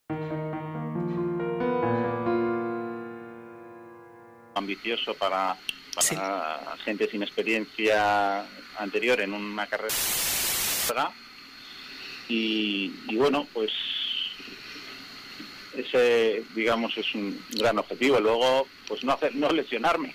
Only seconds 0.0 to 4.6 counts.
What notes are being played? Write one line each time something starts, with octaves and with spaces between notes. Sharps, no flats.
D#3
D#4
D#3
A#3
F3
F4
A#4
B3
A#2
A#3
F4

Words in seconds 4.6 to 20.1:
ambicioso para, gente sin experiencia anterior en una carrera. Y, y bueno, pues ese digamos es un gran objetivo. Luego pues no hacer no lesionarme